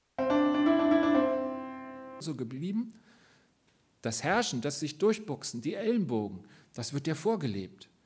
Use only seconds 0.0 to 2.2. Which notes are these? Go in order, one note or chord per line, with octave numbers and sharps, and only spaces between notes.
C4
D4
D4
E4
D4
E4
D4
C4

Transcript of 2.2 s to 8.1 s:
so geblieben, das Herrschen, das sich durchbuchsen, die Ellenbogen, das wird dir vorgelebt.